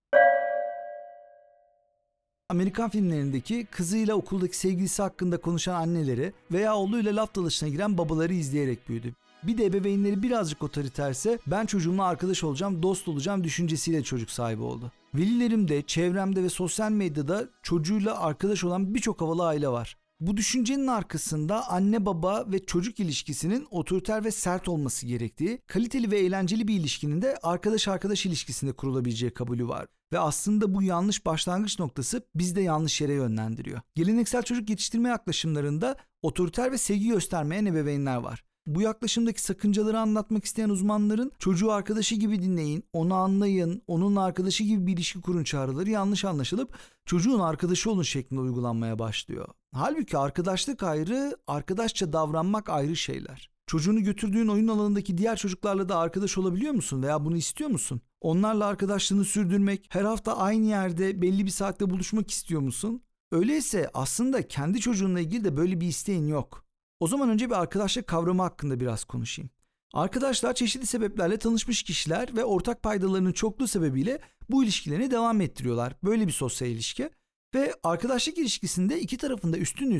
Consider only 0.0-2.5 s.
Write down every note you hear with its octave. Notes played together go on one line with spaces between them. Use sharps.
C#5 D5 F5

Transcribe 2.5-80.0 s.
Amerikan filmlerindeki kızıyla okuldaki sevgilisi hakkında konuşan anneleri veya oğluyla laf dalışına giren babaları izleyerek büyüdü. Bir de ebeveynleri birazcık otoriterse ben çocuğumla arkadaş olacağım, dost olacağım düşüncesiyle çocuk sahibi oldu. Velilerimde, çevremde ve sosyal medyada çocuğuyla arkadaş olan birçok havalı aile var. Bu düşüncenin arkasında anne baba ve çocuk ilişkisinin otoriter ve sert olması gerektiği, kaliteli ve eğlenceli bir ilişkinin de arkadaş arkadaş ilişkisinde kurulabileceği kabulü var. Ve aslında bu yanlış başlangıç noktası bizi de yanlış yere yönlendiriyor. Geleneksel çocuk yetiştirme yaklaşımlarında otoriter ve sevgi göstermeyen ebeveynler var. Bu yaklaşımdaki sakıncaları anlatmak isteyen uzmanların çocuğu arkadaşı gibi dinleyin, onu anlayın, onun arkadaşı gibi bir ilişki kurun çağrıları yanlış anlaşılıp çocuğun arkadaşı olun şeklinde uygulanmaya başlıyor. Halbuki arkadaşlık ayrı, arkadaşça davranmak ayrı şeyler. Çocuğunu götürdüğün oyun alanındaki diğer çocuklarla da arkadaş olabiliyor musun veya bunu istiyor musun? Onlarla arkadaşlığını sürdürmek, her hafta aynı yerde belli bir saatte buluşmak istiyor musun? Öyleyse aslında kendi çocuğunla ilgili de böyle bir isteğin yok. O zaman önce bir arkadaşlık kavramı hakkında biraz konuşayım. Arkadaşlar çeşitli sebeplerle tanışmış kişiler ve ortak paydalarının çokluğu sebebiyle bu ilişkilerini devam ettiriyorlar. Böyle bir sosyal ilişki ve arkadaşlık ilişkisinde iki tarafında üstünlüğü